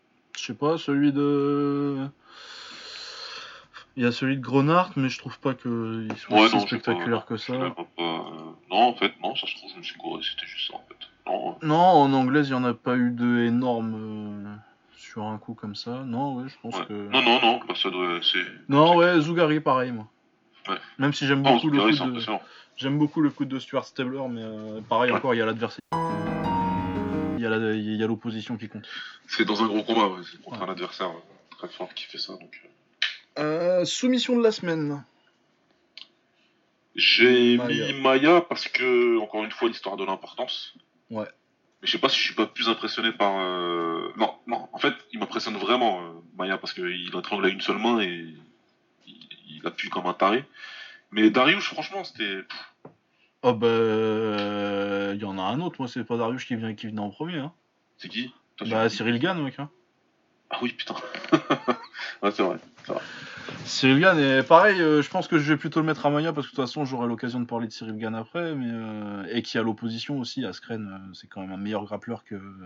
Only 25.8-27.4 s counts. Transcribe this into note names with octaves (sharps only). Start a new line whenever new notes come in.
E3 B5
G#2
G#1
F#2 A#5
F#2
F#2
G#3
D#3